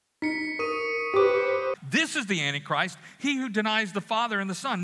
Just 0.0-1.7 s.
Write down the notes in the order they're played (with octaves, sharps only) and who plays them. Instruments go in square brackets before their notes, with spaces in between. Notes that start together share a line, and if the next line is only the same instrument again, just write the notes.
[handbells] D#4 [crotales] B6 C#7
[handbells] A#4 [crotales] C#6 D#6 D#7
[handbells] G4 D6 [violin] B4 C5